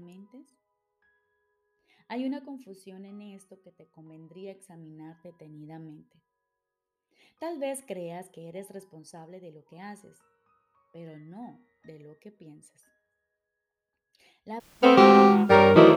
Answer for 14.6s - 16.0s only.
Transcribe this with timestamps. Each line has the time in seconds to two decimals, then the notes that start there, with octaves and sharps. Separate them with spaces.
14.83 A3 B3 C4 F6
14.97 G#3 F#4 G4 B4
15.50 G2 G3 A#4 C#5
15.76 D#3 E3 F#3 A3 D#4 B4 C5 D5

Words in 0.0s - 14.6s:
mentes? Hay una confusión en esto que te convendría examinar detenidamente. Tal vez creas que eres responsable de lo que haces, pero no de lo que piensas. La